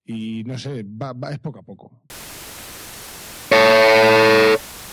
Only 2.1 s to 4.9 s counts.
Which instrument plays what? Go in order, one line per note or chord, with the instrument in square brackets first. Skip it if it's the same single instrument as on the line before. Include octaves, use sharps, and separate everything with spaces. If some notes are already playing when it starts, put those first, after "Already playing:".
[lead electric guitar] A4 C#5